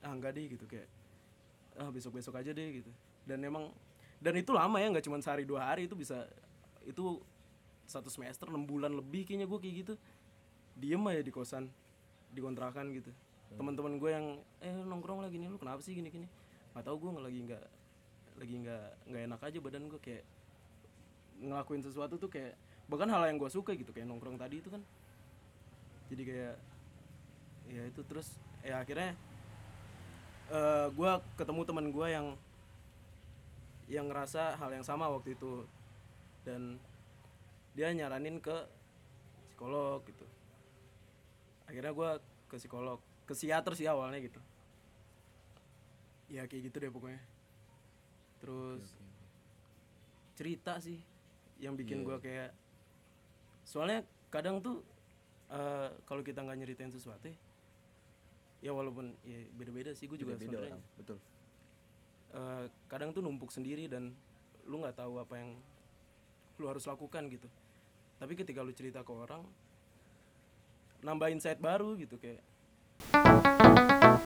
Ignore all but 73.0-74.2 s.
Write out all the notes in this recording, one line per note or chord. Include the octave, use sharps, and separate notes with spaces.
D4
B1 A2 E3 E4
C#4
A3
B1 A2 E3 B3
B3
C#4
B2 A3 E4